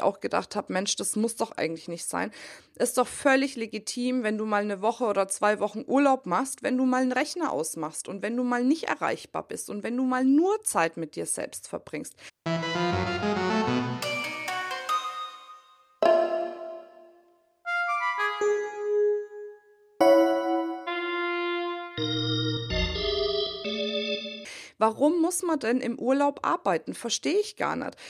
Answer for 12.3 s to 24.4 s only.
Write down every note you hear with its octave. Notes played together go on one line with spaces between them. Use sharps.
E3
B4
F3
F#2
F4
G#3
F#3
A3
B2
D5
D#4
F#4
C5
D#6
F4 E5
F5
D6
B5
G#4
G#4
E4 C#5 F#5 B5
F4
A#2 D#4 A#4
G1 D#2 F3 F#4 D#5 A5
G4 G#4 E5
A3 G#4 D5